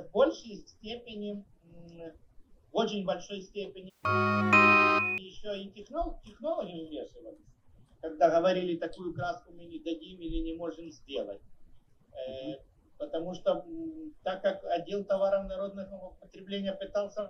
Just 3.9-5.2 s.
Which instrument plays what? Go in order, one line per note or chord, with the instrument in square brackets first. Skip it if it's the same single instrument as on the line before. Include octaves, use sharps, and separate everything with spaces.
[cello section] G#2 F#4 [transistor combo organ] D#5 [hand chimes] C#6 F6
[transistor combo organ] D#4 G4 D#5 [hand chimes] C6 E6 A#6 [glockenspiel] D#7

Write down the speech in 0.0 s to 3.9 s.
в большей степени, в очень большой степени